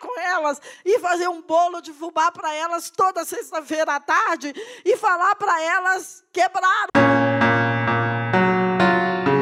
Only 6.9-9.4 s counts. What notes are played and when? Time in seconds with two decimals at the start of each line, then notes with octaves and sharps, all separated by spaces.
6.95 A#2 C#4
7.41 A#2
7.87 A#2
8.33 F#3
8.80 F#3 F4
9.26 C#3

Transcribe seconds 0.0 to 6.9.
com elas e fazer um bolo de fubá para elas toda sexta-feira à tarde e falar para elas quebrar